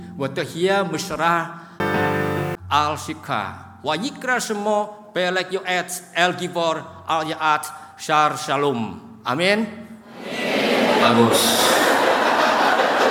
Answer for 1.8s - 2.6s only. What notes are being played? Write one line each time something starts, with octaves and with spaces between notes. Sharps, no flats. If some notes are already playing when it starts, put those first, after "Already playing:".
Already playing: G2 D3 F3 G4 A4
G2 D3 F3
D3 F3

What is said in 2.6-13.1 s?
al shika wa yikra semo pelek yu'at el givor al yaat syar shalom. Amin. Bagus.